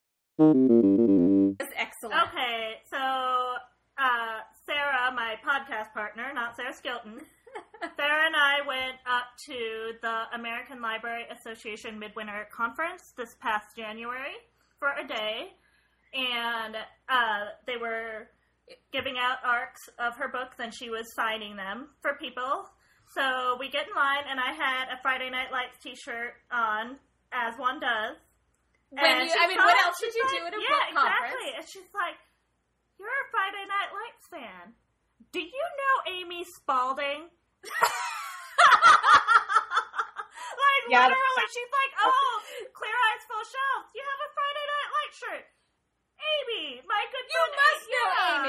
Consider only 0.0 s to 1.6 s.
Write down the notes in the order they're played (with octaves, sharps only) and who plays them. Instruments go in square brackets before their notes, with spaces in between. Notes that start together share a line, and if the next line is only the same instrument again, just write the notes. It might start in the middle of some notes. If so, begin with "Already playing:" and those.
[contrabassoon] D#3
C3
A#2
G2
A#2
G2
F2
G2